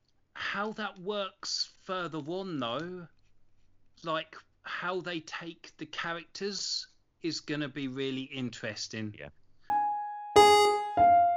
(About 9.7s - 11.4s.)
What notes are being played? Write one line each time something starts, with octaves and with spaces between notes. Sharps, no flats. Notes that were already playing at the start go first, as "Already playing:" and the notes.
Already playing: G#5
G#4 G#5
F5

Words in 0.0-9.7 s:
how that works further on though, like how they take the characters is gonna be really interesting. Yeah.